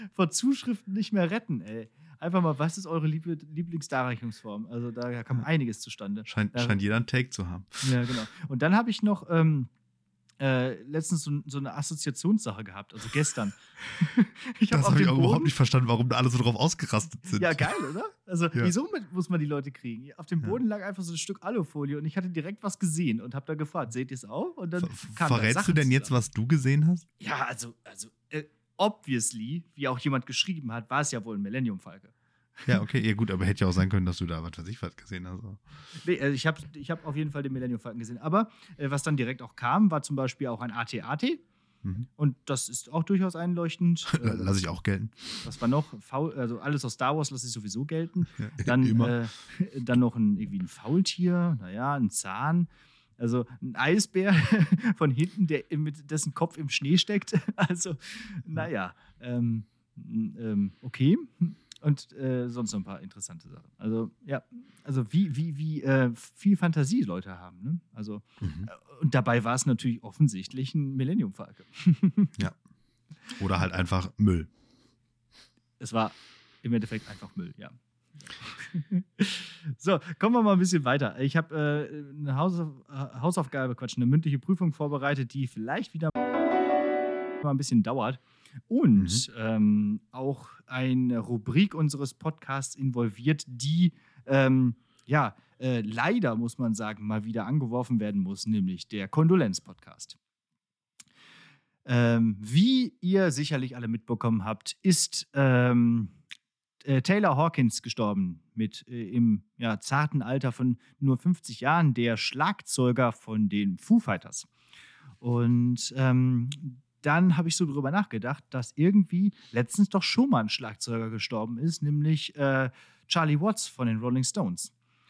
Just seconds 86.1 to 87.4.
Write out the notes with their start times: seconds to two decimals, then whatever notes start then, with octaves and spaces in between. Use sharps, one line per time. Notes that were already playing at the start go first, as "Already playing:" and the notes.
86.15 B3 D4
86.33 C#4 E4
86.51 D4 F#4
86.69 D4 F#4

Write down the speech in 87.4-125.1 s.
mal ein bisschen dauert. Und ähm, auch eine Rubrik unseres Podcasts involviert, die ähm, ja äh, leider, muss man sagen, mal wieder angeworfen werden muss, nämlich der Kondolenz-Podcast. Ähm, wie ihr sicherlich alle mitbekommen habt, ist ähm, äh, Taylor Hawkins gestorben mit äh, im ja, zarten Alter von nur 50 Jahren, der Schlagzeuger von den Foo Fighters. Und ähm, dann habe ich so drüber nachgedacht, dass irgendwie letztens doch schon mal ein Schlagzeuger gestorben ist, nämlich äh, Charlie Watts von den Rolling Stones.